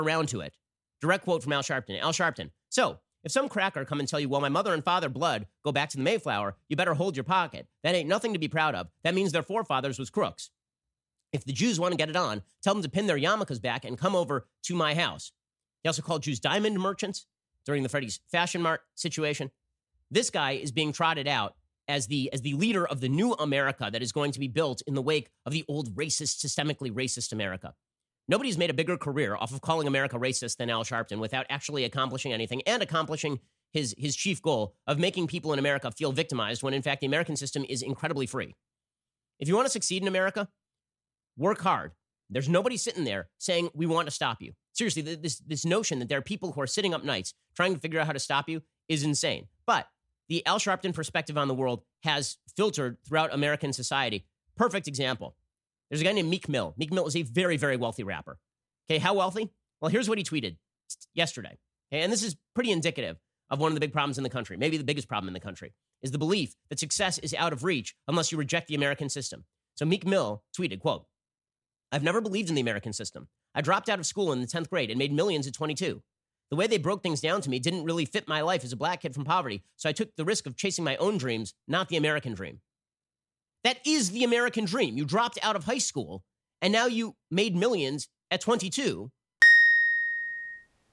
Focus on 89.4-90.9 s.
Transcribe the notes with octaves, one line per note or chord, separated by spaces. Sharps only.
A#6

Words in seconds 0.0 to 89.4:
around to it. Direct quote from Al Sharpton. Al Sharpton. So, if some cracker come and tell you, well, my mother and father blood go back to the Mayflower, you better hold your pocket. That ain't nothing to be proud of. That means their forefathers was crooks. If the Jews want to get it on, tell them to pin their yarmulkes back and come over to my house. He also called Jews diamond merchants during the Freddy's Fashion Mart situation. This guy is being trotted out as the as the leader of the new America that is going to be built in the wake of the old racist, systemically racist America. Nobody's made a bigger career off of calling America racist than Al Sharpton without actually accomplishing anything and accomplishing his his chief goal of making people in America feel victimized when in fact the American system is incredibly free. If you want to succeed in America, work hard. There's nobody sitting there saying we want to stop you. Seriously, this, this notion that there are people who are sitting up nights trying to figure out how to stop you is insane. But the Al Sharpton perspective on the world has filtered throughout American society. Perfect example. There's a guy named Meek Mill. Meek Mill is a very, very wealthy rapper. Okay, how wealthy? Well, here's what he tweeted yesterday. Okay, and this is pretty indicative of one of the big problems in the country, maybe the biggest problem in the country, is the belief that success is out of reach unless you reject the American system. So Meek Mill tweeted, quote, I've never believed in the American system. I dropped out of school in the 10th grade and made millions at 22. The way they broke things down to me didn't really fit my life as a black kid from poverty, so I took the risk of chasing my own dreams, not the American dream. That is the American dream. You dropped out of high school and now you made millions at 22.